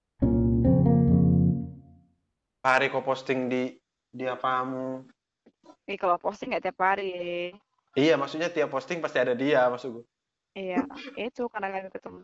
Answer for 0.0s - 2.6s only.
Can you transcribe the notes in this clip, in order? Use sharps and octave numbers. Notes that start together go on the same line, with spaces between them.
C2 A#2 C#4
F2 C#3 C4
A#3
F2 C#3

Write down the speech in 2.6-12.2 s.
hari kau posting di di apamu. Eh kalau posting nggak tiap hari. Iya, maksudnya tiap posting pasti ada dia maksudku. Iya, itu karena kami ketemu